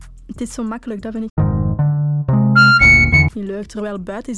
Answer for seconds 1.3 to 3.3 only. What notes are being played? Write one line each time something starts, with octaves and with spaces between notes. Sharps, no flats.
F1 G#2 D#3
D3
C3 G#3
F6
F#1 D2 A#2 C#7
E2 D3 E3 C#7